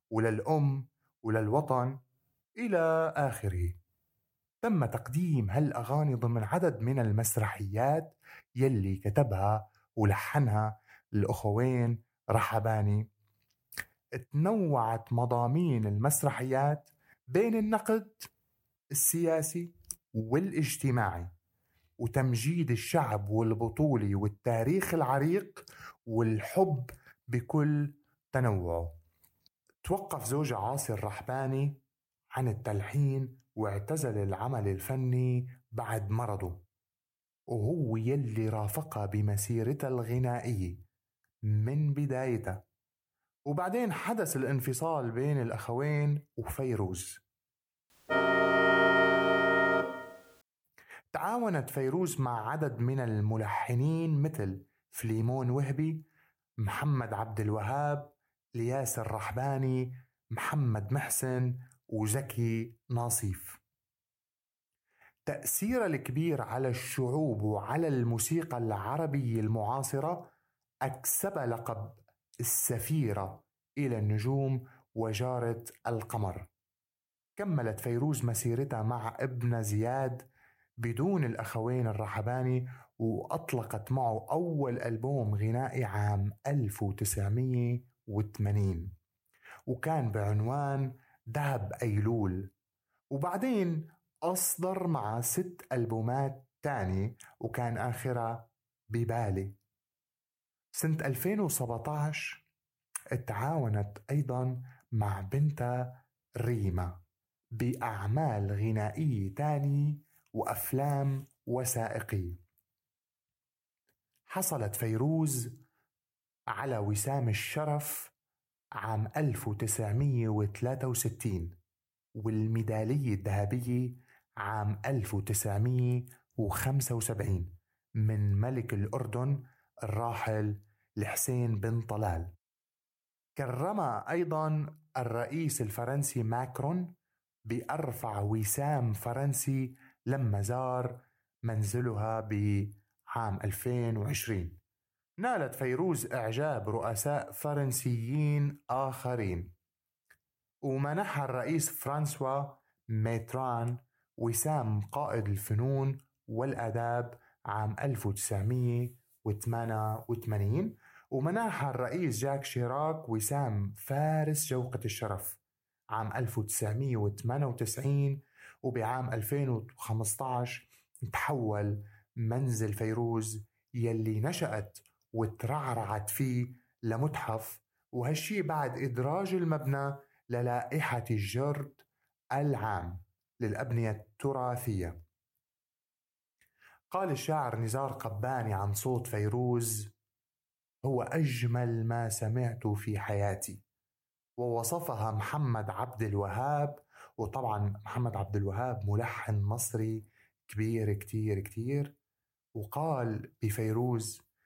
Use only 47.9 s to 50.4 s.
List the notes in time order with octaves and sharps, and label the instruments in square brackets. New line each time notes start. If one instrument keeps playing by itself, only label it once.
[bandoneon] F#2 C3 A#4 D#5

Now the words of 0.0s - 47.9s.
وللأم وللوطن إلى آخره. تم تقديم هالأغاني ضمن عدد من المسرحيات يلي كتبها ولحنها الأخوين رحباني. تنوعت مضامين المسرحيات بين النقد السياسي والاجتماعي وتمجيد الشعب والبطولة والتاريخ العريق والحب بكل تنوعه. توقف زوجة عاصي الرحباني عن التلحين واعتزل العمل الفني بعد مرضه وهو يلي رافقها بمسيرتها الغنائية من بدايتها وبعدين حدث الانفصال بين الأخوين وفيروز.